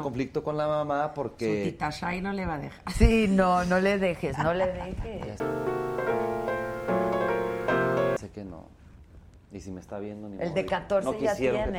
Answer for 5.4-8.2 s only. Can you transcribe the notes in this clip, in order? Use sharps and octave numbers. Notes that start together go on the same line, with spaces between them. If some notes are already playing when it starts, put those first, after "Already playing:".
Already playing: C3 D#3 A#3 A4
F#4
C5
A#2 A3 A#4
C5
A#2 F#3 A3 C#5
C#5
C5
A#4
C3 F3 A#3 C5
C#5